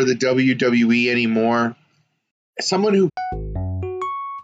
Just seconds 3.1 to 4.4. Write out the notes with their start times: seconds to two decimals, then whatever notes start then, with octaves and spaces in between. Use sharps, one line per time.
3.17 F#5
3.32 G#1
3.56 F#2
3.83 F#4
4.02 C#6